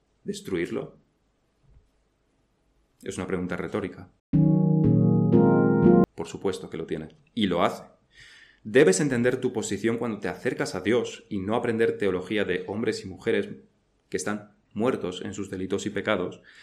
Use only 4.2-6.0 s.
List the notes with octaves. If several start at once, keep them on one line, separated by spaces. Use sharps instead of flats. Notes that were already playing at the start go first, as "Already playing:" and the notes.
D#3 F#3 C#4
A#2 F#3 A#3 C#4 G#4
G#3 C4 F4 A#4
F#3 A#3 F4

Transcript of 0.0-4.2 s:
destruirlo? Es una pregunta retórica.